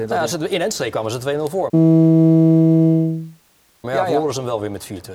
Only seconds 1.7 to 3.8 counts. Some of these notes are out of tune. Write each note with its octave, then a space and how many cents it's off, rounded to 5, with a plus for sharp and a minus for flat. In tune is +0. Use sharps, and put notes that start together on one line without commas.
E3 -30